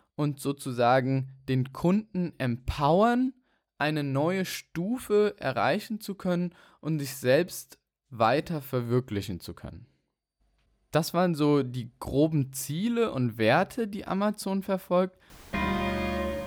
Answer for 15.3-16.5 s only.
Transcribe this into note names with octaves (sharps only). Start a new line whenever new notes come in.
D2 G3 D#4 F4 C#5 B5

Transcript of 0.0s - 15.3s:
und sozusagen den Kunden empowern, eine neue Stufe erreichen zu können und sich selbst weiter verwirklichen zu können. Das waren so die groben Ziele und Werte, die Amazon verfolgt.